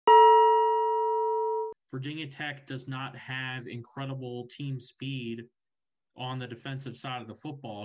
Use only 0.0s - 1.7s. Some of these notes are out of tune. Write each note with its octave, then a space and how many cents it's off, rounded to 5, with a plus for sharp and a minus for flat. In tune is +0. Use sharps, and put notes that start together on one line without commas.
A4 +0 A#5 +30